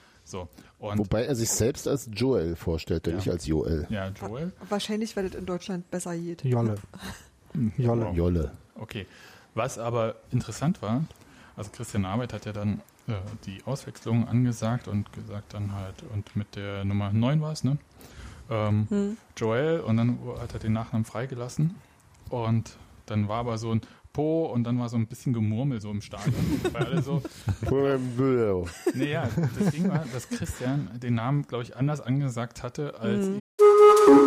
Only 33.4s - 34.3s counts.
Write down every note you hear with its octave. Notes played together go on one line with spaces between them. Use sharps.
G#4
G#4
G#4
C#4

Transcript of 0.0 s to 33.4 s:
So. Und Wobei er sich selbst als Joel vorstellte, Ja. nicht als Joel. ja, Joel. Wahrscheinlich, weil das in Deutschland besser geht. Jolle. Jolle. Jolle. Okay. Was aber interessant war, also Christian Arbeit hat ja dann äh, die Auswechslung angesagt und gesagt dann halt, und mit der Nummer 9 war es, ne? Ähm, Hm. Joel und dann hat er den Nachnamen freigelassen und dann war aber so ein Po und dann war so ein bisschen Gemurmel so im Stadion, weil alle so, naja, das Ding war, dass Christian den Namen, glaube ich, anders angesagt hatte, als Mhm.